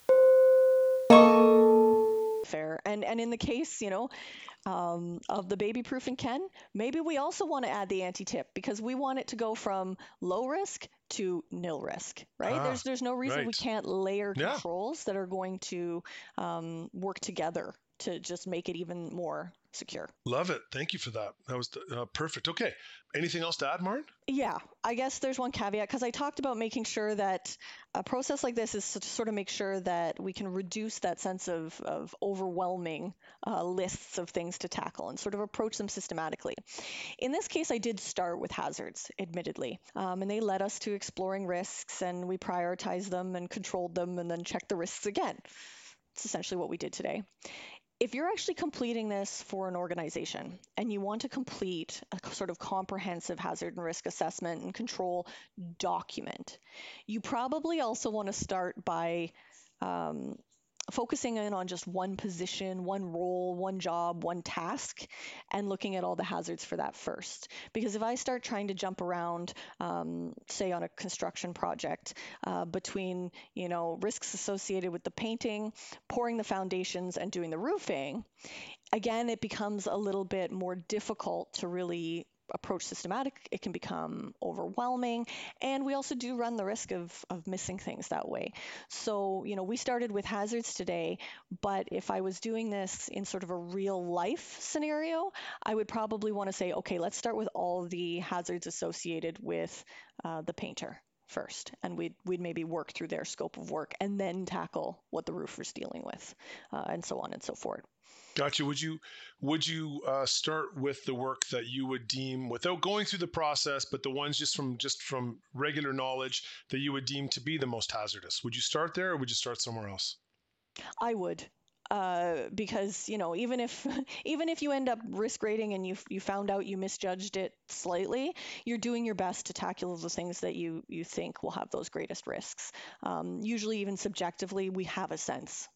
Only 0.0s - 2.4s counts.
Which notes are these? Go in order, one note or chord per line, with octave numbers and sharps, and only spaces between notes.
C5
A#3 A4 D#5 A5 C#6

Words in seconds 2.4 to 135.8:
fair. And and in the case, you know, um, of the baby proof and Ken, maybe we also want to add the anti-tip because we want it to go from low risk to nil risk, right? Ah, there's there's no reason right. we can't layer yeah. controls that are going to um, work together to just make it even more secure. Love it. Thank you for that. That was uh, perfect. Okay. Anything else to add, Maren? Yeah, I guess there's one caveat because I talked about making sure that a process like this is to sort of make sure that we can reduce that sense of, of overwhelming uh, lists of things to tackle and sort of approach them systematically. In this case, I did start with hazards, admittedly, um, and they led us to exploring risks and we prioritized them and controlled them and then checked the risks again. It's essentially what we did today if you're actually completing this for an organization and you want to complete a sort of comprehensive hazard and risk assessment and control document, you probably also want to start by um, focusing in on just one position, one role, one job, one task, and looking at all the hazards for that first. Because if I start trying to jump around, um, say on a construction project, uh, between you know risks associated with the painting, pouring the foundations, and doing the roofing, again it becomes a little bit more difficult to really approach systematic, it can become overwhelming. And we also do run the risk of, of missing things that way. So, you know, we started with hazards today, but if I was doing this in sort of a real life scenario, I would probably want to say, okay, let's start with all the hazards associated with uh, the painter first, and we'd we'd maybe work through their scope of work and then tackle what the roofer's dealing with, uh, and so on and so forth. Gotcha. Would you would you uh, start with the work that you would deem without going through the process, but the ones just from just from regular knowledge that you would deem to be the most hazardous? Would you start there, or would you start somewhere else? I would uh, because you know even if even if you end up risk rating and you you found out you misjudged it slightly, you're doing your best to tackle the things that you you think will have those greatest risks. Um, usually, even subjectively, we have a sense